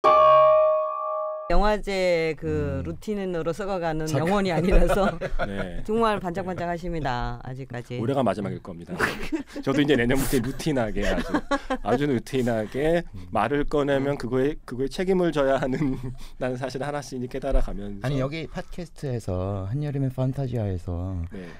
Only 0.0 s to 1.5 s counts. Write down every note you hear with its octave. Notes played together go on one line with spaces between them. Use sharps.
D#5 G#5 C#6 D6